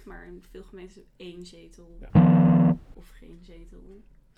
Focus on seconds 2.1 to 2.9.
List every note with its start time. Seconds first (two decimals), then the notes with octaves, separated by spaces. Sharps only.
2.15 D#3 F3 A3 B3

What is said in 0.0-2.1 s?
Maar in veel gemeentes één zetel Ja.